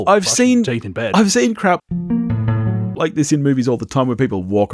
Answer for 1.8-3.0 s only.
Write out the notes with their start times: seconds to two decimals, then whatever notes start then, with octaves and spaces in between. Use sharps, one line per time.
1.91 F3
2.10 A#3
2.29 A2
2.47 A2
2.67 F#3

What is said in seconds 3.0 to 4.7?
like this in movies all the time where people walk